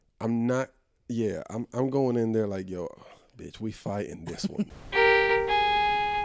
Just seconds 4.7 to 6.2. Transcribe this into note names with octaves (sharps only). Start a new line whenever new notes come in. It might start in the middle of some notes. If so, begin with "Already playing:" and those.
G4 A#4
G#4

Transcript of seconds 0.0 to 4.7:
I'm not. Yeah, I'm. I'm going in there like, yo, bitch, we fighting this one.